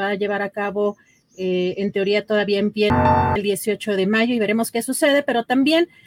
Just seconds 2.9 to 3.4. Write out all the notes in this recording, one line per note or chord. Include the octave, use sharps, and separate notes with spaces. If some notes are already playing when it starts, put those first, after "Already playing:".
Already playing: F#1 E2 B2 A5
A5